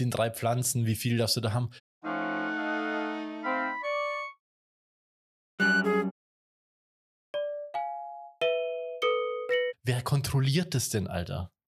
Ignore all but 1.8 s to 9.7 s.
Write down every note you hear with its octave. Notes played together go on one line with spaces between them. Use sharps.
F3 A3 C#4 D#4 F5 F#5
A4 D#5 F5
C4 F5 B5
D5 C#6
F#2 G3 F#6
G#4
D5
F5 G#5
B4 E5 D#7 G7
A4 B4 D#6 C#7 G7
B4 A#6 C#7 F#7